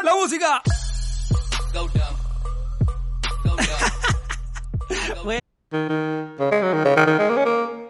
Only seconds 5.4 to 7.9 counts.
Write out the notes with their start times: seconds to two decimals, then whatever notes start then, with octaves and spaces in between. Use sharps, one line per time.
5.73 D#3
5.89 D#3
6.40 C#3
6.52 G#3
6.62 F#3
6.73 D#3
6.85 C#3
6.96 D#3
7.07 D#3
7.18 G#3
7.30 A#3
7.37 C#4
7.45 A#3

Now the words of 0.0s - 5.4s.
La música. Bueno.